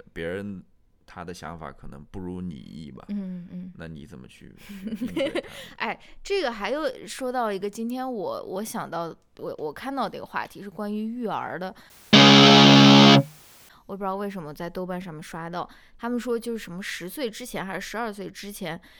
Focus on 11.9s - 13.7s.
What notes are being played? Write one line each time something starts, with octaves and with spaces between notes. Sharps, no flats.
C#3 G#3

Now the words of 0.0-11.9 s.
别人他的想法可能不如你意吧，嗯嗯。那你怎么去？哎，这个还有说到一个，今天我我想到我我看到的一个话题是关于育儿的，